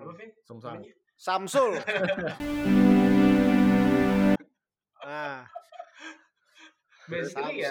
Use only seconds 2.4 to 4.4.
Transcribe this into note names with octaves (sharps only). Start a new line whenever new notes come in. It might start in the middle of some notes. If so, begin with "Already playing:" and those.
Already playing: D4
C3 G3 B3
D4